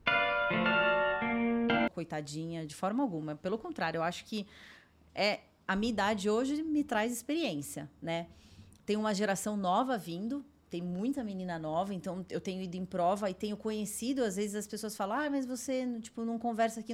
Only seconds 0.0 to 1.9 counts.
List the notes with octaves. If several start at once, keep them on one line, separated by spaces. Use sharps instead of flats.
B4 D5 F5
F3 A3
F#4 D5 A5 F6
A#3
A#3 D4 E4 F5 G5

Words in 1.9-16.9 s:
coitadinha, de forma alguma. Pelo contrário, eu acho que é a minha idade hoje me traz experiência, né? Tem uma geração nova vindo, tem muita menina nova, então eu tenho ido em prova e tenho conhecido, às vezes as pessoas falam, ah, mas você, tipo, não conversa aqui.